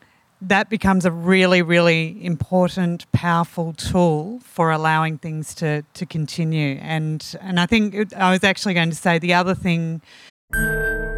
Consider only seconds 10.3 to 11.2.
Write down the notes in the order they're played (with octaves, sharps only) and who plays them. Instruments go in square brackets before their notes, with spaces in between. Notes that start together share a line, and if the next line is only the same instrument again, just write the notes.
[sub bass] D1 [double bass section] D#3 A3 [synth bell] G6